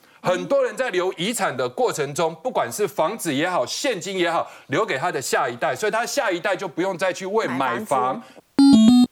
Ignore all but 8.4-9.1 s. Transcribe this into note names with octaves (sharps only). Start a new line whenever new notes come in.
C#4
A3
B3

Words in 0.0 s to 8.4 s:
很多人在留遗产的过程中，不管是房子也好，现金也好，留给他的下一代，所以他下一代就不用再去为买买房。